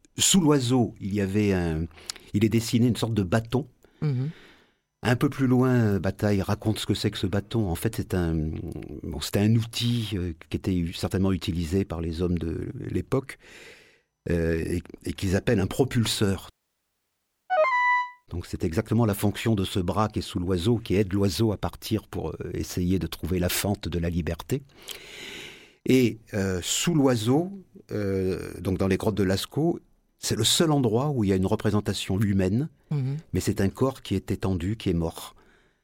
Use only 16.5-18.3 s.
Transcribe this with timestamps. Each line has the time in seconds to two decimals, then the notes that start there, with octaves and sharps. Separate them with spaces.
17.50 F#5
17.57 D#5
17.64 C6
17.71 B5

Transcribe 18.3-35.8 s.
Donc c'est exactement la fonction de ce bras qui est sous l'oiseau, qui aide l'oiseau à partir pour euh, essayer de trouver la fente de la liberté. Et euh, sous l'oiseau, euh, donc dans les grottes de Lascaux, c'est le seul endroit où il y a une représentation humaine, -hmm. mais c'est un corps qui est étendu, qui est mort.